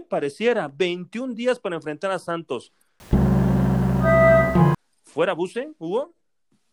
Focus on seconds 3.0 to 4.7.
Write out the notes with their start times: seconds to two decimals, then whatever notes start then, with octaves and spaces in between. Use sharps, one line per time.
3.13 C2 F#3 G#3
4.02 E5 D#6 G6
4.55 D3 E3 F3 G#5 B5 C6